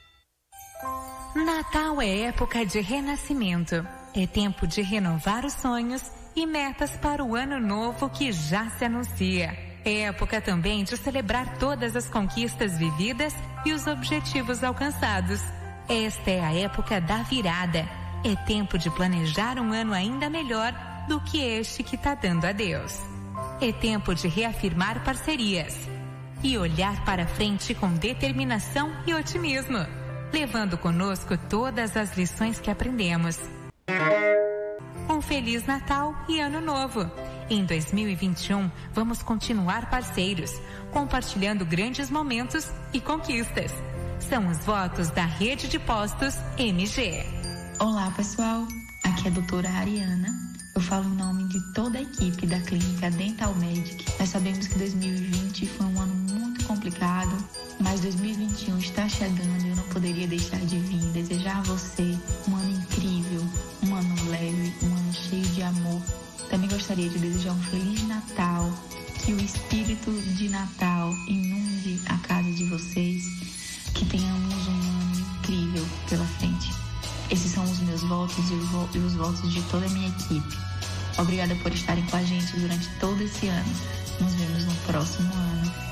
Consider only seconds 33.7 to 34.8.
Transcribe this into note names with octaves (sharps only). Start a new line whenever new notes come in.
F#3
D#3
G#3